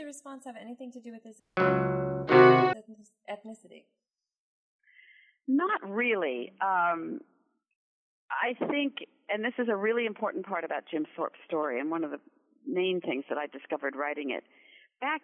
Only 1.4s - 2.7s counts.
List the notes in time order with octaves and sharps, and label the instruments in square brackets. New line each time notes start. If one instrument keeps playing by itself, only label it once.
[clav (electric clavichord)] C#2 F#3
[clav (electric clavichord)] C3 D#3 [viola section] F#4